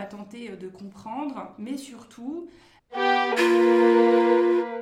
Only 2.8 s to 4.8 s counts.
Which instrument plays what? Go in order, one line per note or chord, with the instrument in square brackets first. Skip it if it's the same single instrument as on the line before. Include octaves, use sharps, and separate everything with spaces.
[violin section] B3 G4
[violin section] A#3 B4 [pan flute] F4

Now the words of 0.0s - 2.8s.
tenter de comprendre, mais surtout